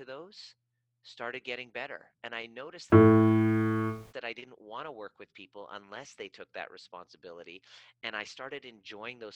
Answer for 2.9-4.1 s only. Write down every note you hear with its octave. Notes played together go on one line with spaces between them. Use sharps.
A2